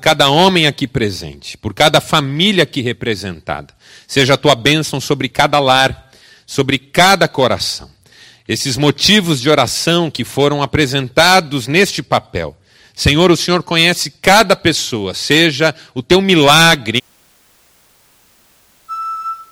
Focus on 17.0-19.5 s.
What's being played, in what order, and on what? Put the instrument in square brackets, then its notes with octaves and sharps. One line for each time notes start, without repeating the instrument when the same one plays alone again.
[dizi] E6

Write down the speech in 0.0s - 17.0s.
cada homem aqui presente, por cada família aqui representada. Seja a tua bênção sobre cada lar, sobre cada coração. Esses motivos de oração que foram apresentados neste papel. Senhor, o Senhor conhece cada pessoa, seja o teu milagre